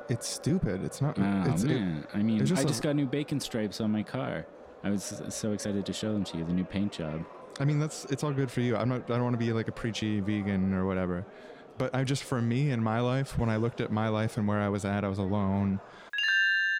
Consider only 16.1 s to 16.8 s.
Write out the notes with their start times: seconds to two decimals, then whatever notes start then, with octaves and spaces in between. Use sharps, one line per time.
16.13 G#6
16.18 F7
16.23 A6
16.28 G6